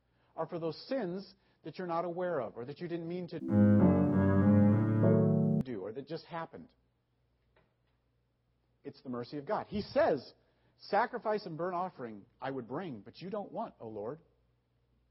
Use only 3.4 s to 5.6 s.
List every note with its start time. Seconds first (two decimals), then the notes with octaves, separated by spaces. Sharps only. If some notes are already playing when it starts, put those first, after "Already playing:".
Already playing: G3 C4 E4
3.49 G#2
3.80 F#2 C#3 F#3 A#3 D4
4.11 G2
4.41 G#2
4.72 A2
5.02 D#3 F#3 A3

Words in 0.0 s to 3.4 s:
are for those sins that you're not aware of, or that you didn't mean to